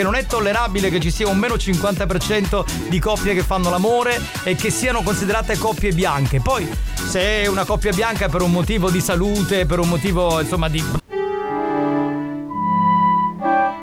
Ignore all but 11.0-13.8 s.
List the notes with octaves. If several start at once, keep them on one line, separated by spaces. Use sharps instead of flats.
G3 G4 G#4
D3 D4 E4
G#2 F3 B5
D4 E4 C#5 D5 G5